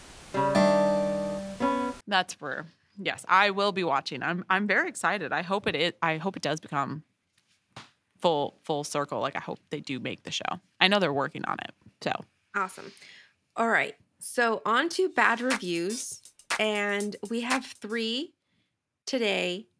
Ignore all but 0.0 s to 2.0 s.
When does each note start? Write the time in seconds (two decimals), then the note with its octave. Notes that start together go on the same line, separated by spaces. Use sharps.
0.34 C#3 G3
0.55 D#3 G3 D4 E5
1.60 B3 C#4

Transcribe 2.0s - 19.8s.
that's where yes, I will be watching. I'm I'm very excited. I hope it is, I hope it does become full full circle. Like I hope they do make the show. I know they're working on it. So Awesome. All right. So on to bad reviews. And we have three today.